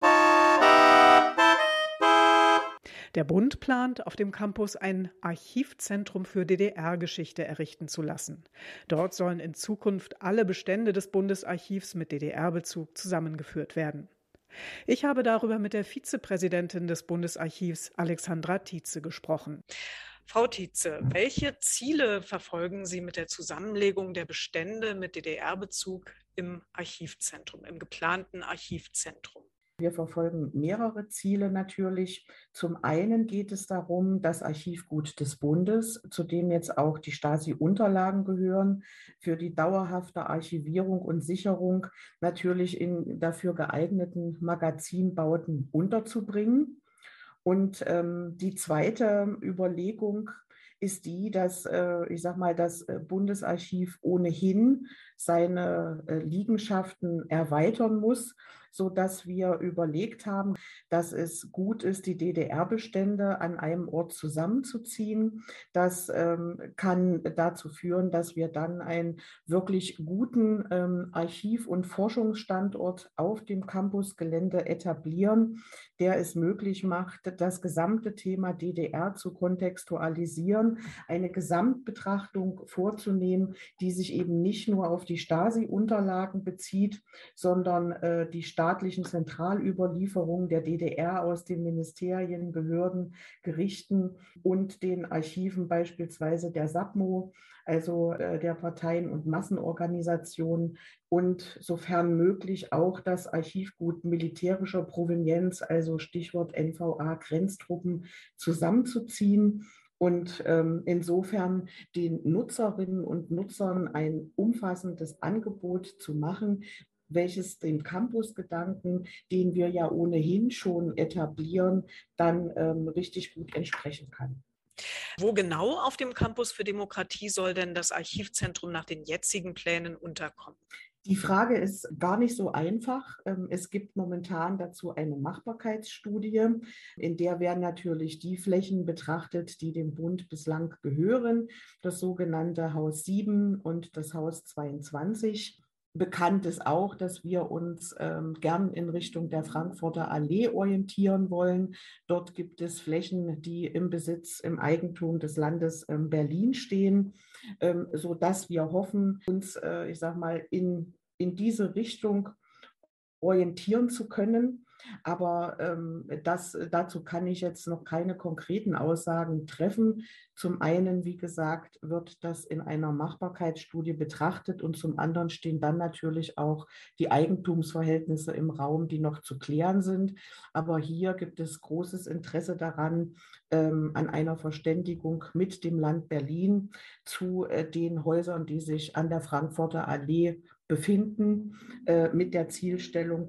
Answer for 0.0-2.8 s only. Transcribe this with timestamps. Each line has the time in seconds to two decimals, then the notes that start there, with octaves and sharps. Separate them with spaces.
0.03 D#4 F4 C#5 A5
0.61 B3 D#4 G4 E5 F#5 A#5
1.38 E4 C5 A5
1.59 D#5
2.01 E4 G#4 C5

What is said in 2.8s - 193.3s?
Der Bund plant, auf dem Campus ein Archivzentrum für DDR-Geschichte errichten zu lassen. Dort sollen in Zukunft alle Bestände des Bundesarchivs mit DDR-Bezug zusammengeführt werden. Ich habe darüber mit der Vizepräsidentin des Bundesarchivs Alexandra Tietze gesprochen. Frau Tietze, welche Ziele verfolgen Sie mit der Zusammenlegung der Bestände mit DDR-Bezug im Archivzentrum, im geplanten Archivzentrum? Wir verfolgen mehrere Ziele natürlich. Zum einen geht es darum, das Archivgut des Bundes, zu dem jetzt auch die Stasi-Unterlagen gehören, für die dauerhafte Archivierung und Sicherung natürlich in dafür geeigneten Magazinbauten unterzubringen. Und ähm, die zweite Überlegung ist die, dass, äh, ich sag mal, das äh, Bundesarchiv ohnehin seine äh, Liegenschaften erweitern muss, so dass wir überlegt haben, dass es gut ist, die DDR-Bestände an einem Ort zusammenzuziehen. Das ähm, kann dazu führen, dass wir dann einen wirklich guten ähm, Archiv- und Forschungsstandort auf dem Campusgelände etablieren, der es möglich macht, das gesamte Thema DDR zu kontextualisieren, eine Gesamtbetrachtung vorzunehmen, die sich eben nicht nur auf die Stasi-Unterlagen bezieht, sondern äh, die staatlichen Zentralüberlieferungen der DDR aus den Ministerien, Behörden, Gerichten und den Archiven beispielsweise der SAPMO, also äh, der Parteien- und Massenorganisationen und sofern möglich auch das Archivgut militärischer Provenienz, also Stichwort NVA, Grenztruppen, zusammenzuziehen und ähm, insofern den Nutzerinnen und Nutzern ein umfassendes Angebot zu machen, welches den Campusgedanken, den wir ja ohnehin schon etablieren, dann ähm, richtig gut entsprechen kann. Wo genau auf dem Campus für Demokratie soll denn das Archivzentrum nach den jetzigen Plänen unterkommen? Die Frage ist gar nicht so einfach. Ähm, es gibt momentan dazu eine Machbarkeitsstudie, in der werden natürlich die Flächen betrachtet, die dem Bund bislang gehören, das sogenannte Haus 7 und das Haus 22. Bekannt ist auch, dass wir uns ähm, gern in Richtung der Frankfurter Allee orientieren wollen. Dort gibt es Flächen, die im Besitz, im Eigentum des Landes ähm, Berlin stehen, ähm, so dass wir hoffen, uns, äh, ich sag mal, in, in diese Richtung orientieren zu können. Aber ähm, das, dazu kann ich jetzt noch keine konkreten Aussagen treffen. Zum einen, wie gesagt, wird das in einer Machbarkeitsstudie betrachtet und zum anderen stehen dann natürlich auch die Eigentumsverhältnisse im Raum, die noch zu klären sind. Aber hier gibt es großes Interesse daran, ähm, an einer Verständigung mit dem Land Berlin zu äh, den Häusern, die sich an der Frankfurter Allee befinden, äh, mit der Zielstellung,